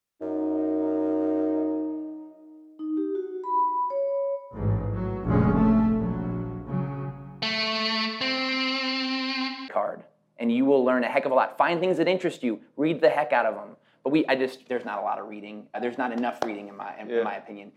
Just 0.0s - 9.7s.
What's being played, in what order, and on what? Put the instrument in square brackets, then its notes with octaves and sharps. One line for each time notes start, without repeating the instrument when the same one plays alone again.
[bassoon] F#2 [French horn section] D#4
[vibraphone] D#4
G4
F#4
B5
C#5
[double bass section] A1 G#2
F#3
F1 A#1 C#3 G#3 C#4
A3
A#1 F#3
C#3 F#3
[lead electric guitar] A3
C4